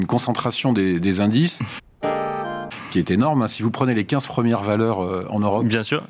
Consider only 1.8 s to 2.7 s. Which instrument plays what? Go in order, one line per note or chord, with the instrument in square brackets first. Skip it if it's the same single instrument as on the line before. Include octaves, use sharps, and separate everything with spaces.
[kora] D3 G#3 A#3 [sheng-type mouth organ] G4 A4 D#5
[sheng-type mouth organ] F4 G6